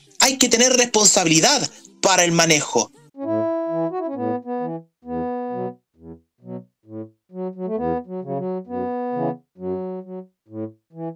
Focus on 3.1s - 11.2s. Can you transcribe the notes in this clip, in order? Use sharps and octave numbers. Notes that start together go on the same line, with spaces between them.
C#4
A2 E4
E3
F#4
E4
C#4
A2 B3
B3
E3
E2 B3
B2 F#3
E2
B2 F#3
A2
F#3
F#3
A3
E2 B3
F#3
C#3 F#3
F#3
F#2 B3
C#3 E3
F#2 F#3
F#3
A2
E3